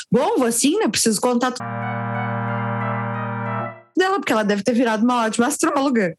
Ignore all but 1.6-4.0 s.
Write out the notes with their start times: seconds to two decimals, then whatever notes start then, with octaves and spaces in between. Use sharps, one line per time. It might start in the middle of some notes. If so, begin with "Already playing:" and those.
Already playing: A#2 G3 A#3
1.82 F#5
2.15 F#5
2.48 F5
2.81 E5
3.14 D#5
3.46 E5